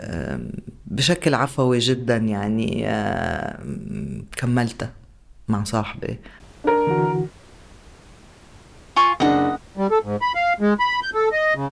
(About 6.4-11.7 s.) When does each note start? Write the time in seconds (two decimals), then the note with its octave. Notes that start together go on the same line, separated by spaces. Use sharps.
6.64 D4 A#4
6.87 D3 E3 F#4
8.96 F4 G#5 C#6
9.20 F#1 D4 D#5 F#5
9.77 G3
9.91 A4
10.03 G#2
10.22 B5
10.35 F5
10.61 G#3
10.79 B5
11.02 G6
11.14 A4
11.32 D#5
11.55 C#3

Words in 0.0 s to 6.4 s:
بشكل عفوي جدا يعني كملتها مع صاحبي.